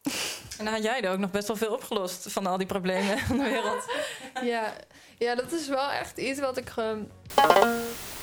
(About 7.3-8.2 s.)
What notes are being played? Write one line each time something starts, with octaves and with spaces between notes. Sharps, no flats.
C#4
D#3
F3
G3
A#3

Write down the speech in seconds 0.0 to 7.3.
en dan had jij er ook nog best wel veel opgelost van al die problemen in de wereld. ja, ja, dat is wel echt iets wat ik gewoon